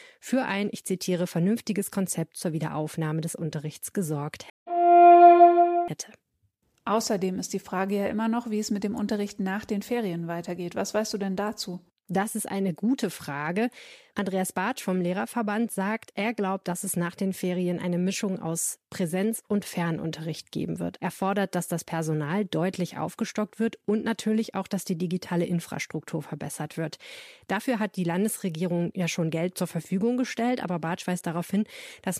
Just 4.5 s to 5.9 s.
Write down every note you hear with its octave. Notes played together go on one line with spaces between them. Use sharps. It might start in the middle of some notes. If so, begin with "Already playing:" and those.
F4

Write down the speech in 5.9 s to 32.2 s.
hätte. Außerdem ist die Frage ja immer noch, wie es mit dem Unterricht nach den Ferien weitergeht. Was weißt du denn dazu? Das ist eine gute Frage. Andreas Bartsch vom Lehrerverband sagt, er glaubt, dass es nach den Ferien eine Mischung aus Präsenz- und Fernunterricht geben wird. Er fordert, dass das Personal deutlich aufgestockt wird und natürlich auch, dass die digitale Infrastruktur verbessert wird. Dafür hat die Landesregierung ja schon Geld zur Verfügung gestellt, aber Bartsch weist darauf hin, dass